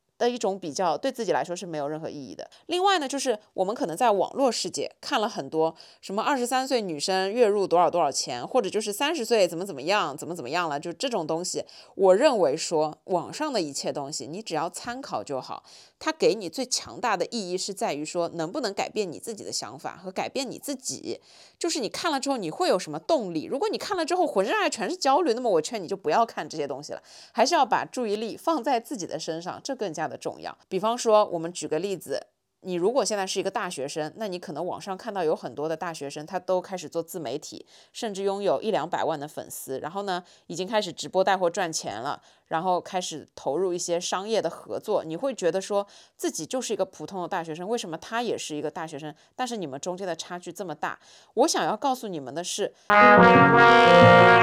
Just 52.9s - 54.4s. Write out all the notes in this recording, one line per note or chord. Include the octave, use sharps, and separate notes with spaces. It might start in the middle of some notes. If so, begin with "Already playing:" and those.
Already playing: G#3
B3
F#3 A#3
C#3
A#3 F#4
B3
F3
A#2
F#4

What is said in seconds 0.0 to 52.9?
的一种比较对自己来说是没有任何意义的。另外呢，就是我们可能在网络世界看了很多什么二十三岁女生月入多少多少钱，或者就是三十岁怎么怎么样，怎么怎么样了，就这种东西。我认为说网上的一切东西，你只要参考就好。它给你最强大的意义是在于说，能不能改变你自己的想法和改变你自己。就是你看了之后你会有什么动力？如果你看了之后浑身上下全是焦虑，那么我劝你就不要看这些东西了，还是要把注意力放在自己的身上，这更加。的重要，比方说，我们举个例子，你如果现在是一个大学生，那你可能网上看到有很多的大学生，他都开始做自媒体，甚至拥有一两百万的粉丝，然后呢，已经开始直播带货赚钱了，然后开始投入一些商业的合作。你会觉得说自己就是一个普通的大学生，为什么他也是一个大学生，但是你们中间的差距这么大？我想要告诉你们的是，